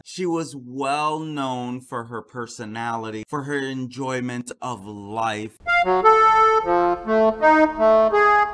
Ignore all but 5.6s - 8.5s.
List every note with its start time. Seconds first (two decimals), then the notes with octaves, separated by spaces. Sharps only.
5.68 F5
5.85 F#3
6.04 A4
6.64 F3
7.06 A3
7.41 D#4
7.78 A3
8.13 G#4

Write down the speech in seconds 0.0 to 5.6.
She was well known for her personality, for her enjoyment of life.